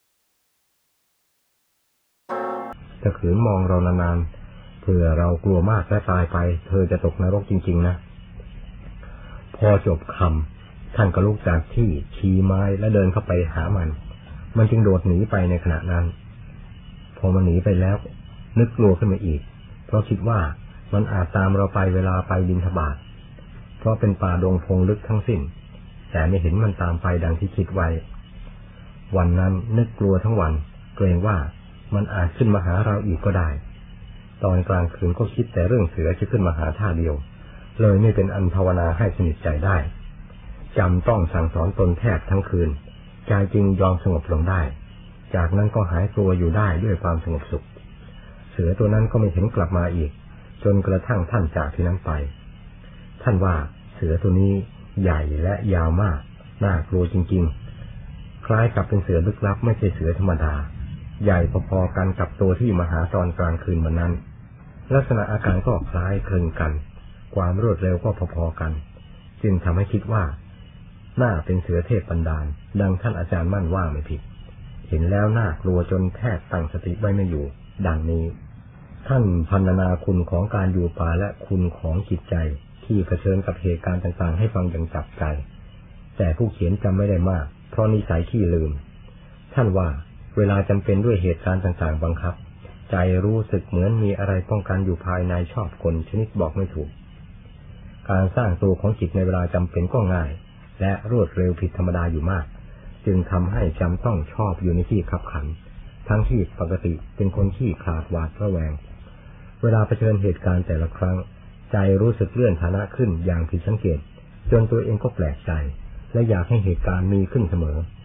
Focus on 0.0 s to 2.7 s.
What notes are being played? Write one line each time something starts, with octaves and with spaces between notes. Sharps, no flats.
A#2 F#3 A3 C4